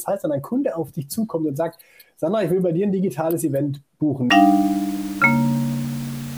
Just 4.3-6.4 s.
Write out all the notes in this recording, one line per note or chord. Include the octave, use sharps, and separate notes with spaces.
G3 D4 D#4 F5 G5
C#3 A#3